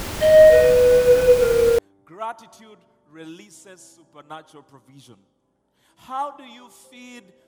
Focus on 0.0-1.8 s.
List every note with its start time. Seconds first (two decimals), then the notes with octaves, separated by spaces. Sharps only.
0.21 D#5
0.51 B4
1.40 A#4